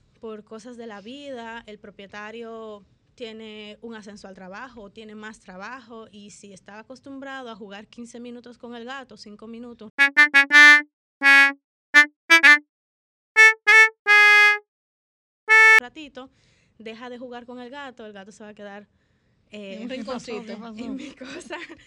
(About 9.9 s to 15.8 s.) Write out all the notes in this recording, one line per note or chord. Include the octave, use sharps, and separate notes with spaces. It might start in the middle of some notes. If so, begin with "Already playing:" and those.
C#4
D4
C#4
D4
C#4
D4
E4
C#4
D4
A4
G#4
A4
G#4
A4